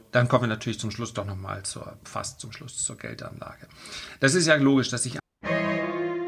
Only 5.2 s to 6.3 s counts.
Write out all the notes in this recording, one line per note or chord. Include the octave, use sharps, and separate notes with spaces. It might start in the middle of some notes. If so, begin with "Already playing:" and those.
E3 G3 C5 C#5 D#5
F4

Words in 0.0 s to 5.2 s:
dann kommen wir natürlich zum Schluss doch nochmal zur, fast zum Schluss zur Geldanlage. Das ist ja logisch, dass sich